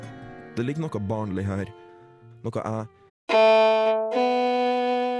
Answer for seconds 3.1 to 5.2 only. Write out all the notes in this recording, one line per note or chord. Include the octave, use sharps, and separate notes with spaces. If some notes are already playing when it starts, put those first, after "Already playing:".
A3
B3